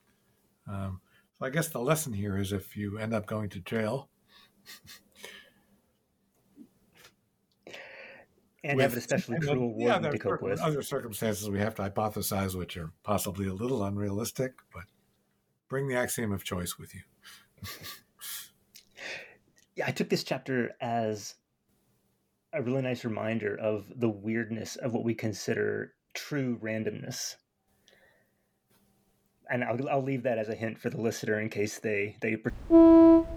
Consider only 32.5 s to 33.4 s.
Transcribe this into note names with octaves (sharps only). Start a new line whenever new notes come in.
E4